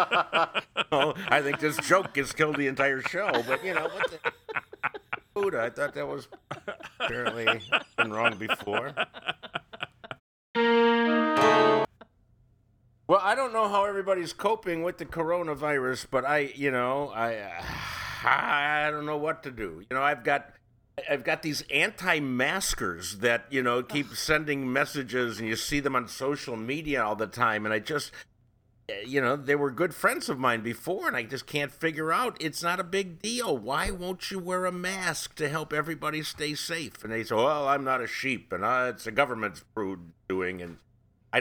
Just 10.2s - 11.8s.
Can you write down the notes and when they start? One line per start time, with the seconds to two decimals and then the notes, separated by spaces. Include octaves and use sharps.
10.56 A#3 A#4
11.07 D#4
11.37 C#3 A3 F4 A#4